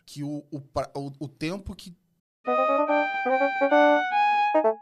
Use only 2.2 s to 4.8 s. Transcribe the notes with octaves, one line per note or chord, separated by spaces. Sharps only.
B3 D#5
C4
C#4
D4
D4 G5
B3
C4 G5
C#4
C#4
D4 F#5
G#5
D#4
A3